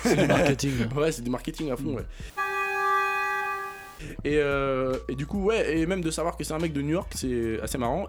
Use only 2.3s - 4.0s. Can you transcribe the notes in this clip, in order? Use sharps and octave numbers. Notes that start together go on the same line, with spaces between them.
G4 G#5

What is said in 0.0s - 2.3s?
C'est du marketing. Ouais, c'est du marketing à fond, ouais.